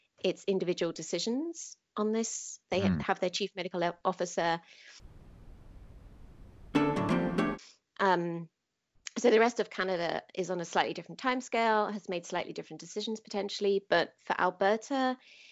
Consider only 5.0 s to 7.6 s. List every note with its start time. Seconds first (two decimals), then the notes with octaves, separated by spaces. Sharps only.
6.75 D2 C#4 D4 A4
6.96 A2 D3 F#3 D4
7.10 F3 G3 A#3 C4
7.38 A3 D4 G4 C#5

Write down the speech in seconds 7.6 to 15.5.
Um, so the rest of Canada is on a slightly different timescale, has made slightly different decisions potentially. But for Alberta,